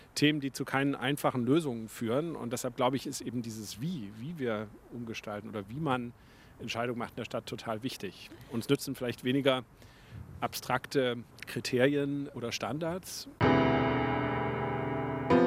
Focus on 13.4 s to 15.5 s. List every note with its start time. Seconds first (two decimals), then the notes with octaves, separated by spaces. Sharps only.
13.41 E1 D2 C3 E3
15.30 C3 F3 B3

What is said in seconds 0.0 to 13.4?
Themen, die zu keinen einfachen Lösungen führen und deshalb glaube ich, ist eben diese dieses Wie, wie wir umgestalten oder wie man Entscheidungen macht in der Stadt total wichtig. Uns nützen vielleicht weniger abstrakte Kriterien oder Standards.